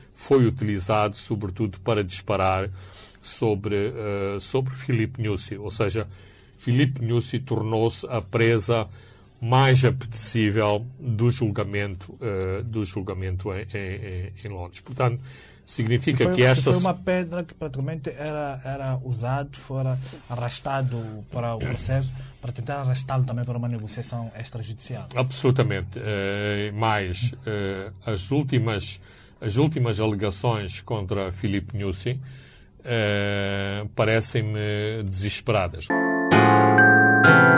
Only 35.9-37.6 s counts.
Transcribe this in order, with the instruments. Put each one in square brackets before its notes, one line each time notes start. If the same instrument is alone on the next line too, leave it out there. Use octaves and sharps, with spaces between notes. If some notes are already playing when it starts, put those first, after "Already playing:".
Already playing: [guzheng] F3 A3 C#4 E4 [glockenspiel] A6
[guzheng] A2 F3 G#3 C#4 F#4
[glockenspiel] G6
[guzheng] C3 E3 A3 [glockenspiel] F6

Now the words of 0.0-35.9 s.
foi utilizado sobretudo para disparar sobre, uh, sobre Filipe Nussi. Ou seja, Filipe Nussi tornou-se a presa mais apetecível do julgamento, uh, do julgamento em, em, em Londres. Portanto, Significa foi, que esta. Foi uma pedra que praticamente era, era usado, fora arrastado para o processo, para tentar arrastá-lo também para uma negociação extrajudicial. Absolutamente. Uh, mais, uh, as, últimas, as últimas alegações contra Filipe Nussi uh, parecem-me desesperadas.